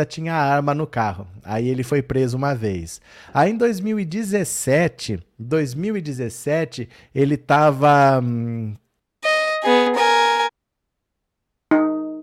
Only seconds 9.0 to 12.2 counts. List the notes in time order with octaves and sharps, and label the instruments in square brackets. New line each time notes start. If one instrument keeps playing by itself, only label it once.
[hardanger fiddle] D#5
B3 G#4
A#4 G#5
[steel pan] D#4